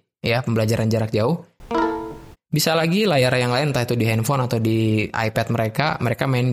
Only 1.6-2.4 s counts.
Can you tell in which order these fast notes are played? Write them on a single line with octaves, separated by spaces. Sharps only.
A#3 E4 A#4 A4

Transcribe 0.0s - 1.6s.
ya, pembelajaran jarak jauh.